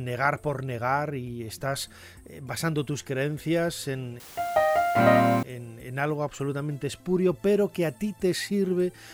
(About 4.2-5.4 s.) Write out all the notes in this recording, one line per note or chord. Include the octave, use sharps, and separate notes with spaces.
F5
D#5 G5
F5
A#2 G3 C4 F5
D#5
F5